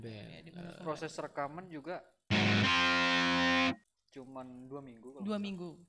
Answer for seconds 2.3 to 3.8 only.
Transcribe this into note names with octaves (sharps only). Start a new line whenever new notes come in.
G#2 F#3
C4 F4